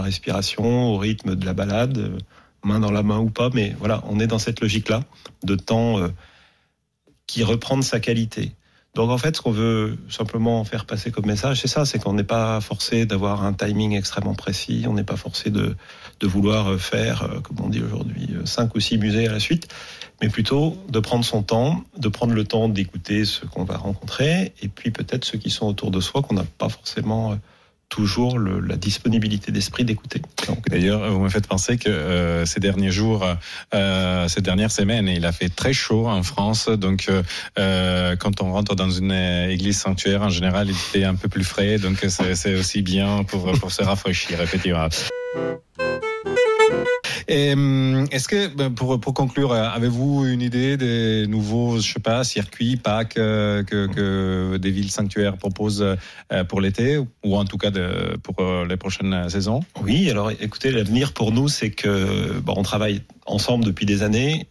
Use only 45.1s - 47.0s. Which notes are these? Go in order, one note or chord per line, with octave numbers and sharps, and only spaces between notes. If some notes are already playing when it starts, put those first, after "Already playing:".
Already playing: B4
F2 C3 E3
E2 B2 C5
A4
E2 B2 G4
B4
A4
A4
D2 C3 F3 B4
B4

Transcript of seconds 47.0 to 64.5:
Et hum, est-ce que, ben, pour pour conclure, euh, avez-vous une idée des nouveaux, je sais pas, circuits, packs que que des villes sanctuaires proposent pour l'été ou en tout cas de, pour les prochaines saisons? Oui, alors écoutez, l'avenir pour nous, c'est que bon, on travaille ensemble depuis des années.